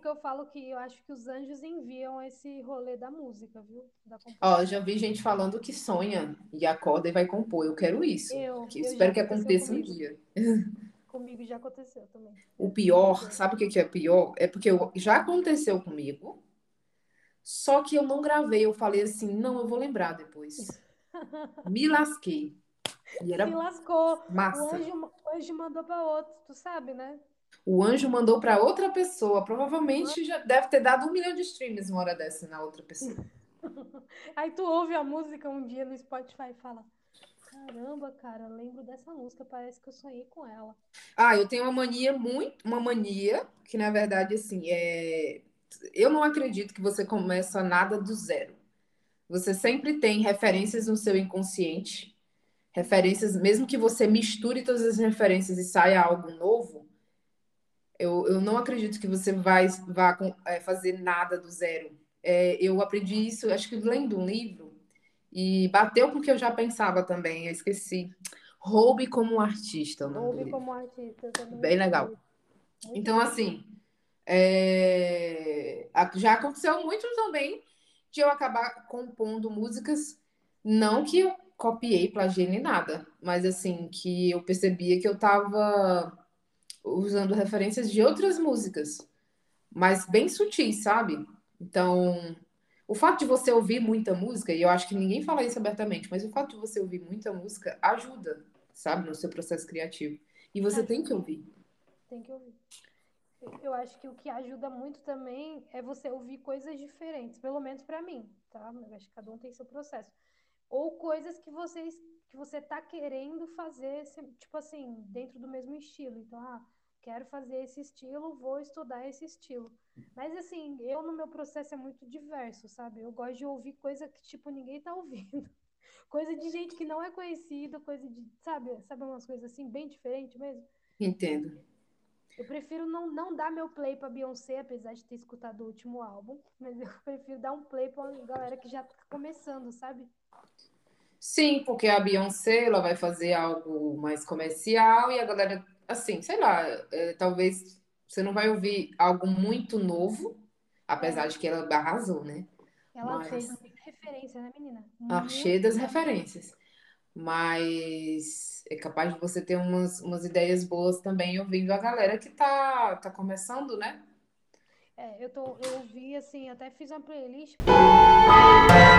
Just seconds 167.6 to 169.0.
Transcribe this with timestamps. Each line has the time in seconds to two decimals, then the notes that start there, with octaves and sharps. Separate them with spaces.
167.68 F#3 A4 B4 G#5
168.27 A1 A5 B5 D#6
168.69 F3 B6